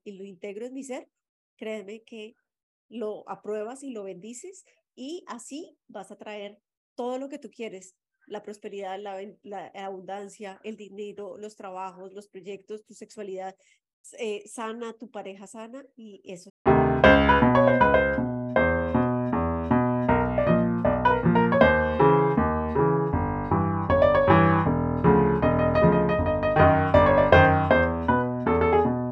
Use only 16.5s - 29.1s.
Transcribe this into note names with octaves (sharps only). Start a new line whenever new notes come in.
D2 C3 D#3
C#2 C5
B4
B2
C#5
C5
C#2 B4
C5
B2
E2 C5
B2
E2
B2
B1 A#4
D5
A#2 F3 D#5
B1 D5
B4
A#4
A#2 F3
A#4
C#5
D#2 C5
C#3 E3
D#2
C#3 E3
G1
G2 E3
G1 C#5
D5
C#5
G2 E3
E1
D2 C#3 F3
E1 D#5
D#5
D#5
D2 C#3 F3
D#5
D#5
G1
D#5
D#5
F#2 D#3 D#5
G1 D5
C#5
D5
F#2 D#3 C5
E2 C5
B2 B4
E2 A4
A4
G#4
B2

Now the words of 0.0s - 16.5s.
y lo integro en mi ser, créeme que lo apruebas y lo bendices y así vas a traer todo lo que tú quieres, la prosperidad, la, abundancia, el dinero, los trabajos, los proyectos, tu sexualidad eh, sana, tu pareja sana y eso